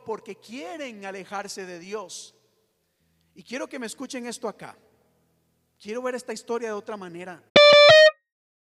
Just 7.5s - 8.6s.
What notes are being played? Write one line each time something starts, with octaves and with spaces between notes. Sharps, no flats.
D5
D5
D#5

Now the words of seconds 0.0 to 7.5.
porque quieren alejarse de Dios. Y quiero que me escuchen esto acá. Quiero ver esta historia de otra manera,